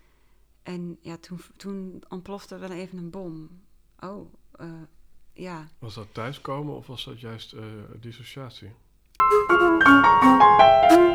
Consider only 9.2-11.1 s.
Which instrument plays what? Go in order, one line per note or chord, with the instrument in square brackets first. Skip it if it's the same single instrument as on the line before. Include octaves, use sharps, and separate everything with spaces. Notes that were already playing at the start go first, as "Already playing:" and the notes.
Already playing: [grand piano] C6 E6
[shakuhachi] G#4
[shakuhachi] F4 [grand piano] C#6 F6
[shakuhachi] F4
E4
[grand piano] G6
[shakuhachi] C#4 [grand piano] C#6 F6
[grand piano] A#5 C#6
[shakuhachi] C4 [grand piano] A#5 C#6
[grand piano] G#5 C6
E5 G5
F5
[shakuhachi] E4
F4